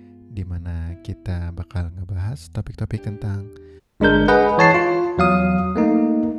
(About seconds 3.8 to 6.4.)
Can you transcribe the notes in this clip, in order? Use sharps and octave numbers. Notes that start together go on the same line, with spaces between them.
G1 G#3 D4 A#4 G6
G#4 B4 D#5 F#5
E3 C#5 A5 C7
F4
E2 F#3 F5 D#6
A3 A#3 D#4